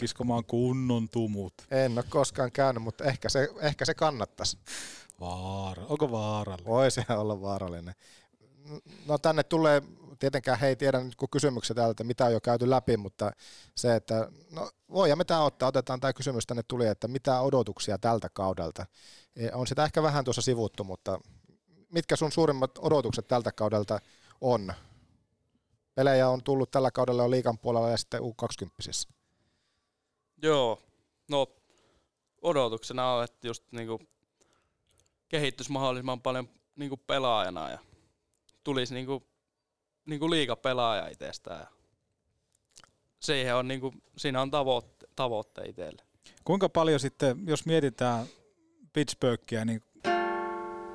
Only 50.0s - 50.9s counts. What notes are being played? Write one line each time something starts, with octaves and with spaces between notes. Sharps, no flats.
G3 A3 F4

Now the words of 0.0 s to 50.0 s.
Kiskomaan kunnon tumut. En ole koskaan käynyt, mutta ehkä se, ehkä se kannattaisi. Vaara. Onko vaarallinen? Voi se olla vaarallinen. No tänne tulee, tietenkään hei tiedä nyt kun kysymyksiä täältä, että mitä on jo käyty läpi, mutta se, että no voidaan me tämä ottaa, otetaan tämä kysymys tänne tuli, että mitä odotuksia tältä kaudelta. E, On sitä ehkä vähän tuossa sivuttu, mutta mitkä sun suurimmat odotukset tältä kaudelta on? Pelejä on tullut tällä kaudella jo liikan puolella ja sitten U20. Joo, no odotuksena on, että just niinku kehittyisi mahdollisimman paljon niinku pelaajana ja tulisi niinku, niinku liikapelaaja itsestään. Ja siihen on niinku, siinä on tavoitte, tavoitte itselle. Kuinka paljon sitten, jos mietitään Pittsburghia, niin